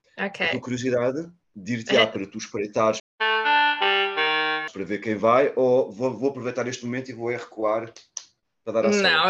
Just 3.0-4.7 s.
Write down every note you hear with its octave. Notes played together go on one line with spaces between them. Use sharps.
A3
D4
G3
D#3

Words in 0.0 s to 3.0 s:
A Ok. tua curiosidade dir-te-á para tu espreitares